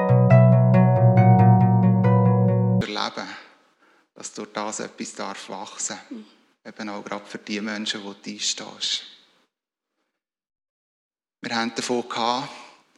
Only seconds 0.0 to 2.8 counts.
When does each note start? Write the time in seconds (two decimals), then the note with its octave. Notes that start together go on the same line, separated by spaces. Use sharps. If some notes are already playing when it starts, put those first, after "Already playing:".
Already playing: F#3 B4 D#5
0.09 B2
0.30 B2 E5
0.52 F#3
0.74 F#3
0.96 A#2
1.17 A#2 F#5
1.39 A#2
1.60 A#2
1.83 F#3
2.03 A#2 B4
2.25 F#3
2.48 F#3